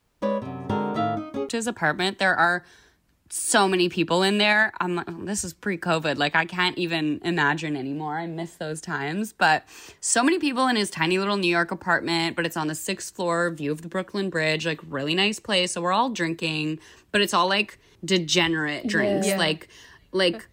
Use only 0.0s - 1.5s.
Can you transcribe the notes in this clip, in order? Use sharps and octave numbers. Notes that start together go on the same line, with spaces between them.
G#3 B4 C#5 D5
F#2 C3
D3 G#3 C4 D4 F#4 A#4
A2 D#3 E5 F5
D#4
C#4 G#4